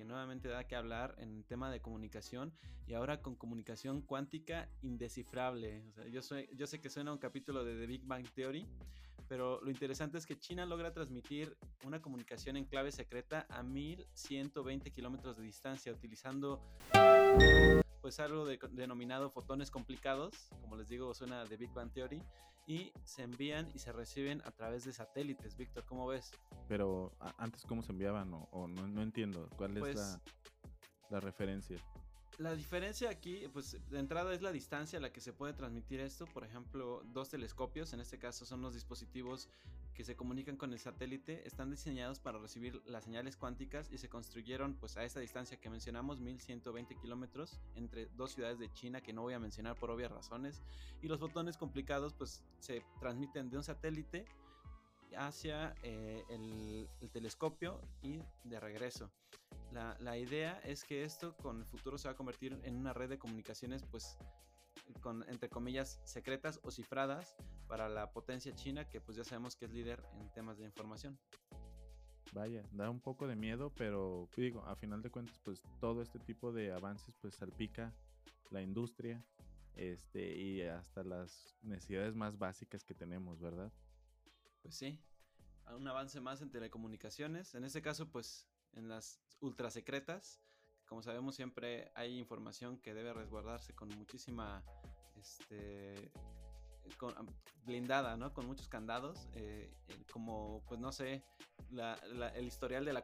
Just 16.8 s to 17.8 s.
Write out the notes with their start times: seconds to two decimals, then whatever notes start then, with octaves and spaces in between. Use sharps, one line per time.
16.94 G4 E5
17.36 A#1 F2 D#3 A#6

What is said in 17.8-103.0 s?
pues algo denominado fotones complicados, como les digo, suena de Big Bang Theory, y se envían y se reciben a través de satélites. Víctor, ¿cómo ves? Pero antes, ¿cómo se enviaban? O, no, entiendo, ¿cuál es pues la, la referencia? La diferencia aquí, pues de entrada es la distancia a la que se puede transmitir esto. Por ejemplo, dos telescopios, en este caso son los dispositivos que se comunican con el satélite, están diseñados para recibir las señales cuánticas y se construyeron pues a esta distancia que mencionamos, 1120 kilómetros, entre dos ciudades de China que no voy a mencionar por obvias razones. Y los fotones complicados pues se transmiten de un satélite hacia eh, el, telescopio y de regreso. La, idea es que esto con el futuro se va a convertir en una red de comunicaciones, pues, con, entre comillas, secretas o cifradas para la potencia china, que pues ya sabemos que es líder en temas de información. Vaya, da un poco de miedo, pero digo, a final de cuentas, pues todo este tipo de avances pues salpica la industria este, y hasta las necesidades más básicas que tenemos, ¿verdad? Pues sí, un avance más en telecomunicaciones. En este caso, pues en las ultra secretas. Como sabemos, siempre hay información que debe resguardarse con muchísima este, blindada, ¿no? Con muchos candados, eh, como, pues no sé, el historial de la